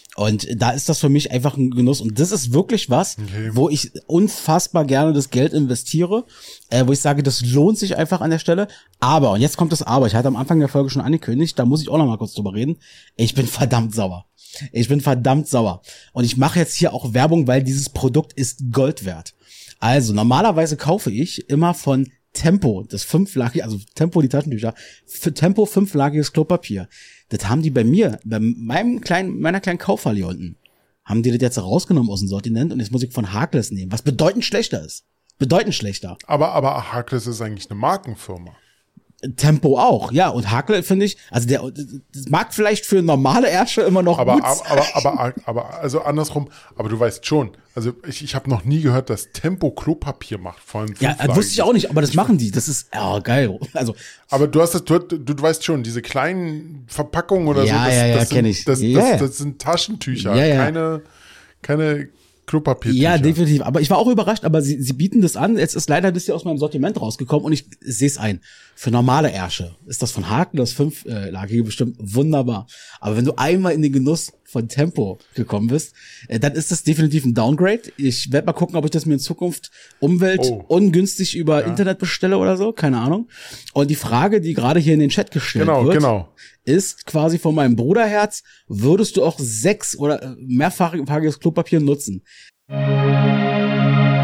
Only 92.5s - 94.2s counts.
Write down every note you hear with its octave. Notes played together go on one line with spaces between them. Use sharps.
C#3 G#3 D#5
F5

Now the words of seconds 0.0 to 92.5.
Und da ist das für mich einfach ein Genuss. Und das ist wirklich was, okay. wo ich unfassbar gerne das Geld investiere, äh, wo ich sage, das lohnt sich einfach an der Stelle. Aber, und jetzt kommt das Aber, ich hatte am Anfang der Folge schon angekündigt, da muss ich auch noch mal kurz drüber reden. Ich bin verdammt sauer. Ich bin verdammt sauer. Und ich mache jetzt hier auch Werbung, weil dieses Produkt ist Gold wert. Also, normalerweise kaufe ich immer von Tempo, das fünflagige, also Tempo die Taschentücher, Tempo fünflagiges Klopapier. Das haben die bei mir, bei meinem kleinen, meiner kleinen Kaufhalle hier unten, haben die das jetzt rausgenommen aus dem Sortiment und jetzt muss ich von Harkless nehmen, was bedeutend schlechter ist. Bedeutend schlechter. Aber, aber Harkless ist eigentlich eine Markenfirma. Tempo auch, ja. Und Hakel finde ich, also der mag vielleicht für normale Ärsche immer noch aber, gut aber, aber, aber, aber, also andersrum, aber du weißt schon, also ich, ich habe noch nie gehört, dass Tempo Klopapier macht, vor allem Ja, das wusste ich auch nicht, aber das machen die. Das ist ja geil. Also Aber du hast das, du, du, weißt schon, diese kleinen Verpackungen oder ja, so, das, ja, ja, das, sind, ich. Das, ja, das, das, sind Taschentücher, ja, ja. keine keine Klopapier. Ja, definitiv. Aber ich war auch überrascht, aber sie, sie bieten das an. Jetzt ist leider das hier aus meinem Sortiment rausgekommen und ich sehe es ein. Für normale Ärsche ist das von Haken, das fünflagige bestimmt wunderbar. Aber wenn du einmal in den Genuss von Tempo gekommen bist, äh, dann ist das definitiv ein Downgrade. Ich werde mal gucken, ob ich das mir in Zukunft Umwelt oh. ungünstig über ja. Internet bestelle oder so, keine Ahnung. Und die Frage, die gerade hier in den Chat gestellt genau, wird, genau. ist quasi von meinem Bruderherz, würdest du auch sechs oder äh, mehrfachiges Klopapier nutzen?